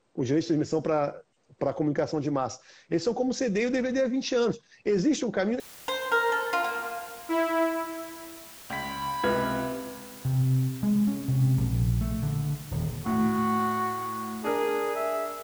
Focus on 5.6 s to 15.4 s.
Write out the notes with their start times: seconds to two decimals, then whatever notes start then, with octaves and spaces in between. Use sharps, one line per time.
5.88 C5
6.12 A#4
6.32 A4
6.53 F4
6.64 A#3
7.29 E4
8.70 C#2 B5 B6
9.24 C#2 C3 B4 F6 G#6
10.25 C3
10.83 G#3
11.07 C#4
11.28 C3
11.57 A#1
12.01 A3
12.23 D3
12.71 D#1
13.06 A2 F#4
14.44 D4 G#4 A#4
14.96 E5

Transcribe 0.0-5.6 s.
os direitos de transmissão para para comunicação de massa. Eles são como o CD e o DVD há 20 anos. Existe um caminho?